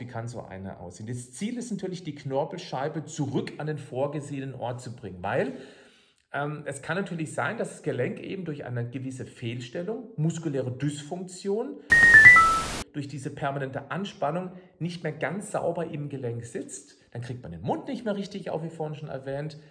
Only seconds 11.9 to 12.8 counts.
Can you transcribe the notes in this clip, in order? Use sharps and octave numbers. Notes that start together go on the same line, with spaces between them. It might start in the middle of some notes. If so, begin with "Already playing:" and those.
A#6
A#6
A6
B6
E6